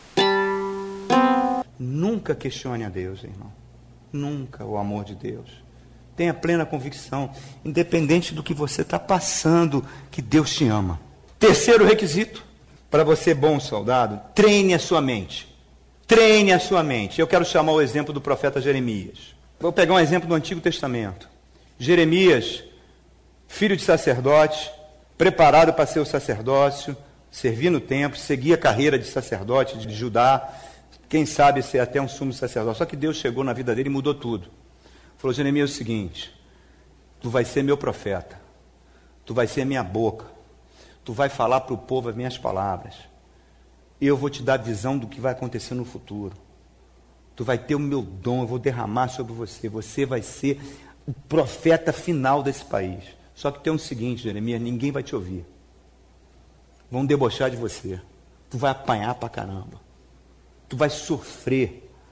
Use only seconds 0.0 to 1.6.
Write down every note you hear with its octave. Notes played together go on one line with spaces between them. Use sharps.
G3 A5 B5
B3 C4